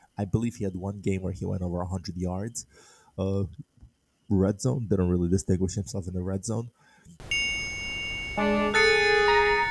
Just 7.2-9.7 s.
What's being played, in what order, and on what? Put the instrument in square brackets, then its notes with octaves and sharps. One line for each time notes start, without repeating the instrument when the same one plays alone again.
[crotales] C#7 F7
[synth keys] G#3 [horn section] D4
[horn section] G#4 [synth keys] A4 [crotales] F#6 A6 C#7
[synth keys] A#5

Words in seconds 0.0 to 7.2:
I believe he had one game where he went over 100 yards. Uh, red zone, didn't really distinguish himself in the red zone.